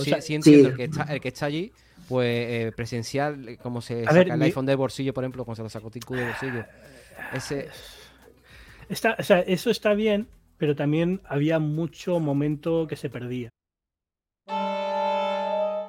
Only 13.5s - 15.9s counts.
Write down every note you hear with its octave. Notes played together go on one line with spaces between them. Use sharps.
G3 G#3 A4
D#5